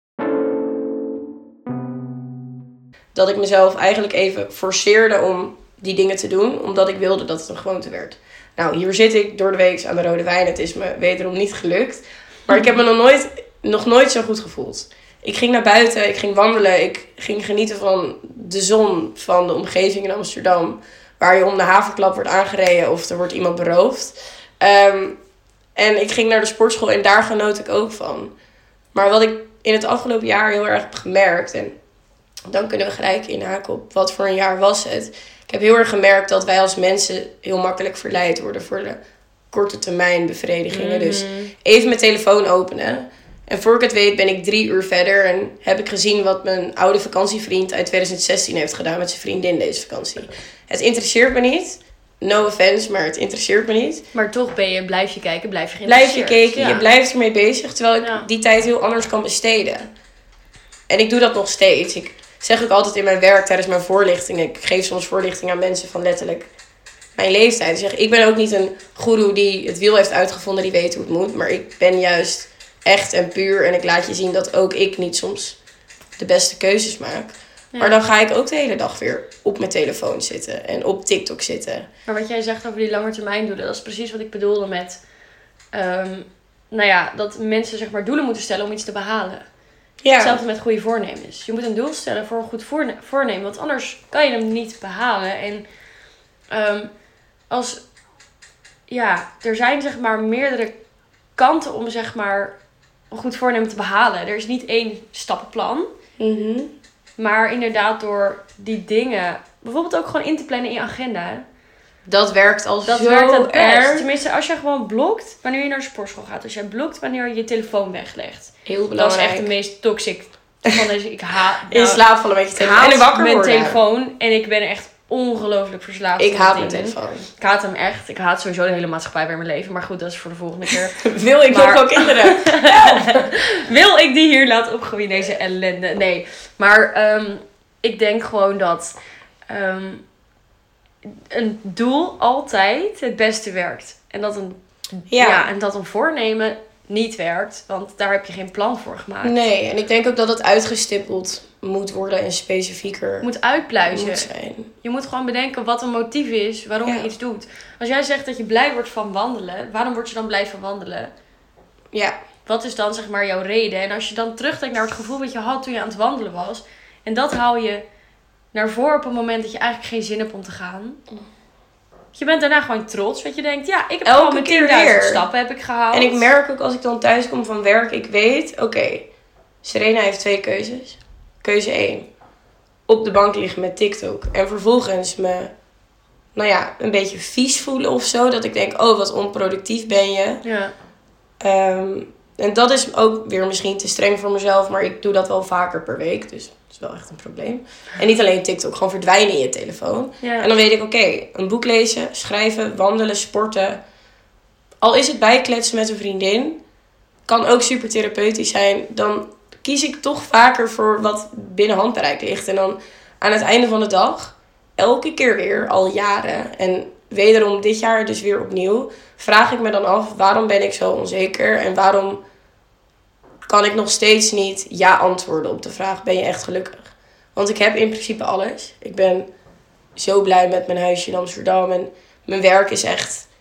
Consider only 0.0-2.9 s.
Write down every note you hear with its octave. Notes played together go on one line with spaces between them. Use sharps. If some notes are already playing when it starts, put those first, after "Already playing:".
A#3 C#4 D4 E4 A4 C5
C3 B3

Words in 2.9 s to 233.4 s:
Dat ik mezelf eigenlijk even forceerde om die dingen te doen. Omdat ik wilde dat het een gewoonte werd. Nou, hier zit ik door de week aan de rode wijn. Het is me wederom niet gelukt. Maar ik heb me nog nooit, nog nooit zo goed gevoeld. Ik ging naar buiten, ik ging wandelen. Ik ging genieten van de zon, van de omgeving in Amsterdam. Waar je om de havenklap wordt aangereden of er wordt iemand beroofd. Ehm, en ik ging naar de sportschool en daar genoot ik ook van. Maar wat ik in het afgelopen jaar heel erg heb gemerkt... en dan kunnen we gelijk inhaken op wat voor een jaar was het. Ik heb heel erg gemerkt dat wij als mensen heel makkelijk verleid worden... voor de korte termijn bevredigingen. Dus Mhm. even mijn telefoon openen. En voor ik het weet ben ik drie uur verder en heb ik gezien wat mijn oude vakantievriend uit 2016 heeft gedaan met zijn vriendin deze vakantie. Het interesseert me niet. No offense, maar het interesseert me niet. Maar toch ben je, blijf je kijken, blijf je Blijf je geïnteresseerd. kijken, Ja. je blijft ermee bezig, terwijl ik Ja. die tijd heel anders kan besteden. En ik doe dat nog steeds. Ik zeg ook altijd in mijn werk tijdens mijn voorlichtingen. Ik geef soms voorlichting aan mensen van letterlijk mijn leeftijd. Ik zeg, ik ben ook niet een goeroe die het wiel heeft uitgevonden, die weet hoe het moet. Maar ik ben juist echt en puur. En ik laat je zien dat ook ik niet soms de beste keuzes maak. Ja. Maar dan ga ik ook de hele dag weer op mijn telefoon zitten en op TikTok zitten. Maar wat jij zegt over die langetermijndoelen, dat is precies wat ik bedoelde met... ehm, nou ja, dat mensen zeg maar doelen moeten stellen om iets te behalen. Ja, Hetzelfde met goede voornemens. Je moet een doel stellen voor een goed voorne- voornemen, want anders kan je hem niet behalen. En ehm, als, ja, er zijn zeg maar meerdere kanten om zeg maar een goed voornemen te behalen. Er is niet één stappenplan, Mhm. maar inderdaad door die dingen, bijvoorbeeld ook gewoon in te plannen in je agenda. dat werkt al Dat zo werkt het best. erg. Tenminste, als je gewoon blokt wanneer je naar de sportschool gaat. Als jij blokt wanneer je je telefoon weglegt. Heel Dat is belangrijk. echt de meest toxic van deze. Ik haat. In slaap vallen met je ik telefoon. En wakker mijn worden. telefoon en ik ben echt ongelooflijk verslaafd. Ik haat mijn telefoon. Ik haat hem echt. Ik haat sowieso de hele maatschappij bij mijn leven. Maar goed, dat is voor de volgende keer. Wil ik Maar- wel kinderen? Wil ik die hier laten opgroeien, deze ellende? Nee. Maar ehm, ik denk gewoon dat ehm, een doel altijd het beste werkt. En dat een, ja. Ja. en dat een voornemen niet werkt. Want daar heb je geen plan voor gemaakt. Nee, en ik denk ook dat het uitgestippeld moet worden en specifieker moet uitpluizen. moet zijn. Je moet gewoon bedenken wat een motief is waarom Ja. je iets doet. Als jij zegt dat je blij wordt van wandelen, waarom word je dan blij van wandelen? Ja, Wat is dan zeg maar jouw reden? En als je dan terugdenkt naar het gevoel wat je had toen je aan het wandelen was, en dat hou je naar voren op een moment dat je eigenlijk geen zin hebt om te gaan. Je bent daarna gewoon trots, want je denkt, ja, ik heb Elke gewoon mijn keer 10.000 weer. stappen heb ik gehaald. en ik merk ook als ik dan thuis kom van werk, ik weet, oké, Serena heeft twee keuzes. Keuze 1, op de bank liggen met TikTok en vervolgens me, nou ja, een beetje vies voelen of zo. Dat ik denk, oh, wat onproductief ben je. Ja, Ehm, en dat is ook weer misschien te streng voor mezelf, maar ik doe dat wel vaker per week. Dus wel echt een probleem. En niet alleen TikTok, gewoon verdwijnen in je telefoon. ja. En dan weet ik, oké, een boek lezen, schrijven, wandelen, sporten. Al is het bijkletsen met een vriendin, kan ook super therapeutisch zijn. Dan kies ik toch vaker voor wat binnen handbereik ligt. En dan aan het einde van de dag, elke keer weer, al jaren. En wederom dit jaar dus weer opnieuw, vraag ik me dan af, waarom ben ik zo onzeker? En waarom kan ik nog steeds niet ja antwoorden op de vraag, ben je echt gelukkig? Want ik heb in principe alles. Ik ben zo blij met mijn huisje in Amsterdam. En mijn werk is echt.